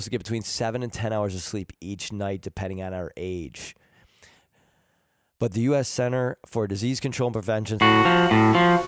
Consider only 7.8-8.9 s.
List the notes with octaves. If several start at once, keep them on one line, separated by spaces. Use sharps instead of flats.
A2 F#4
F3
A2
F3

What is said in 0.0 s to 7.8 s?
to get between seven and 10 hours of sleep each night, depending on our age. But the U.S. Center for Disease Control and Prevention